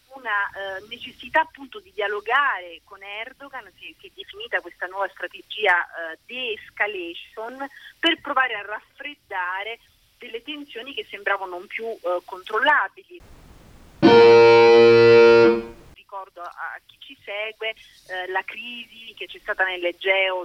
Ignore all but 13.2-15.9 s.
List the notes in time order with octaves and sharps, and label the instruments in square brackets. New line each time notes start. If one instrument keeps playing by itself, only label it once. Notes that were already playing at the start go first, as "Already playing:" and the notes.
[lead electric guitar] F4 A#4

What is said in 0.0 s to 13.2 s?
una eh, necessità appunto di dialogare con Erdogan, si, si è definita questa nuova strategia eh, de-escalation per provare a raffreddare delle tensioni che sembravano non più eh, controllabili.